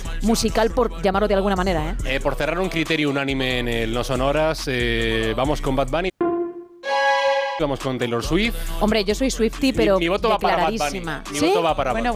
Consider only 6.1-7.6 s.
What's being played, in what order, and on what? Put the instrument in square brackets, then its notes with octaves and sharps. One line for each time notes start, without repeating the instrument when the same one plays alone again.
[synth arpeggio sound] F4
[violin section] C#5 G#5 B5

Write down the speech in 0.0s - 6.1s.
musical, por llamarlo de alguna manera, ¿eh? Eh, por cerrar un criterio unánime en el No Sonoras, eh, vamos con Bad Bunny,